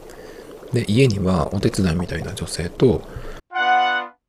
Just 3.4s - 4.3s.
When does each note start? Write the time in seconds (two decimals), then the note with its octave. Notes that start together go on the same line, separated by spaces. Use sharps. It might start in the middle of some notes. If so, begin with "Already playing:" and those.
3.53 B3 D4 F4 F#5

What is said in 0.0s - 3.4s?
で家にはお手伝いみたいな女性と